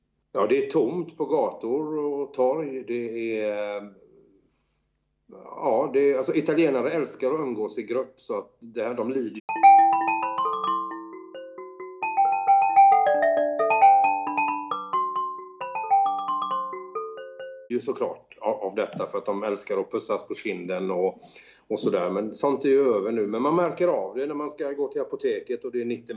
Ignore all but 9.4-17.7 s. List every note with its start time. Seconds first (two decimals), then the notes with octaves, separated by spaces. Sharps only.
9.49 A5
9.56 E4
9.63 G5
9.79 E4
9.93 B5
10.01 E4
10.08 A5
10.23 C5 B5
10.38 C6
10.45 A4
10.53 D6
10.64 D6
10.67 E4 C6
10.91 E4
11.13 F#4
11.35 C5
11.58 F#4
11.80 F#4
12.02 E4 A5
12.17 G5
12.25 B4
12.32 A5
12.47 B4 G5
12.62 A5
12.69 E4
12.76 G5
12.92 A4 F#5
13.07 D5
13.14 D4
13.22 E5
13.37 D4 D5
13.59 A4 E5
13.70 A5
13.82 C5 G5
14.04 D4 A5
14.27 D4 B5
14.37 A5
14.48 D4 B5
14.71 B4 D6
14.93 F#4 C6
15.16 F#4 C6
15.38 F#4
15.61 C5 B5
15.75 A5
15.83 A4
15.91 G5
16.05 D4 D6
16.19 D6
16.28 D4 C6
16.42 D6
16.51 C5 C6
16.73 F#4
16.95 A4
17.17 C5
17.40 C5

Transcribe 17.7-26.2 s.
ju såklart av, av detta för att de älskar att pussas på kinden och och sådär. Men sånt är ju över nu. Men man märker av det när man ska gå till apoteket och det är 90